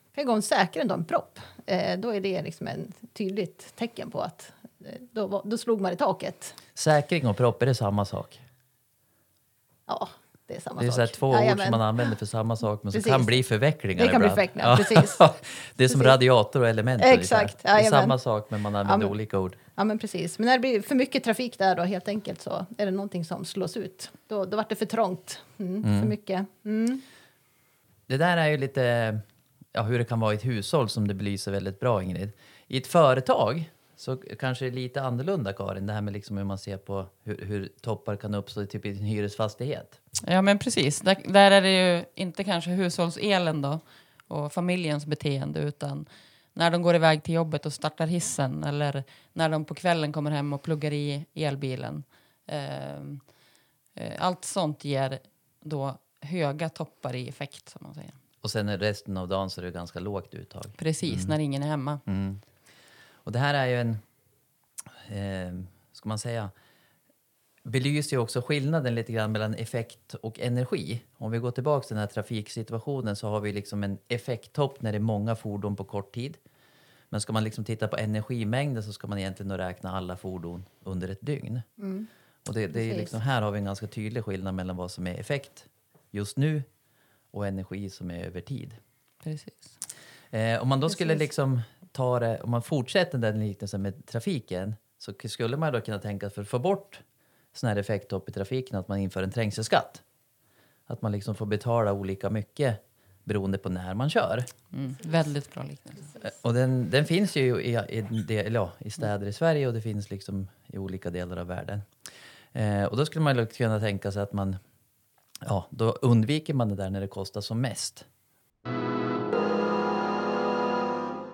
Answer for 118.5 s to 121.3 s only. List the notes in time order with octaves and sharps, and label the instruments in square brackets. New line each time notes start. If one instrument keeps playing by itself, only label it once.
[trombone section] G#1 G#2 F3 [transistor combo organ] B2 E4
[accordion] G3 B3 C4 [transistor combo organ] G#3 F6 [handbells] A#4